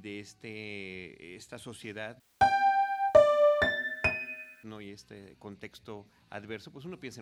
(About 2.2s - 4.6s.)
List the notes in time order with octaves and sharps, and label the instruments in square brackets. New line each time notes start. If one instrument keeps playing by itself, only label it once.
[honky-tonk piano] G5
D5
A6
D#7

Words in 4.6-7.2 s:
¿no? y este contexto adverso, pues uno piensa